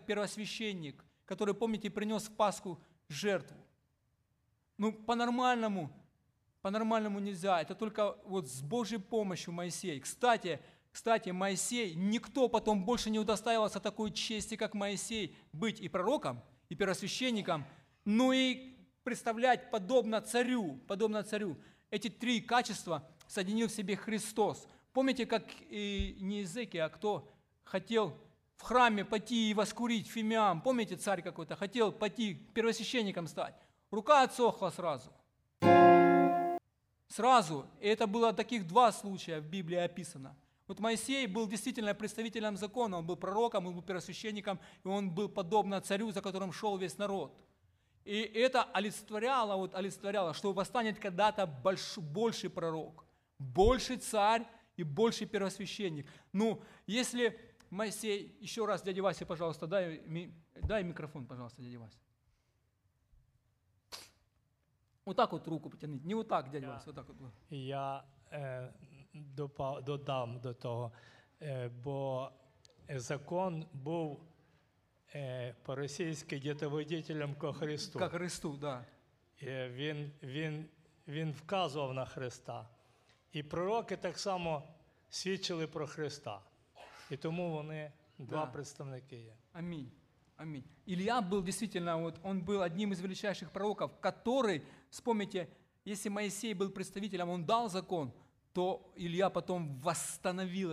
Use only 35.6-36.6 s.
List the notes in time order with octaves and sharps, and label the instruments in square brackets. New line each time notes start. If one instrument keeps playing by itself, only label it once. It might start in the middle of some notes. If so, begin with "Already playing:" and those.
[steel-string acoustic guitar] F3 C#4 F4